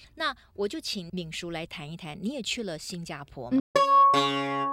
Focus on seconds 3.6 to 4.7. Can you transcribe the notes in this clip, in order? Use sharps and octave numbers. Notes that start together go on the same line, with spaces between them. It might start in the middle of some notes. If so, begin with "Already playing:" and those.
C#5
C#3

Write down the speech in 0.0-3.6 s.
那我就请敏叔来谈一谈，你也去了新加坡嘛？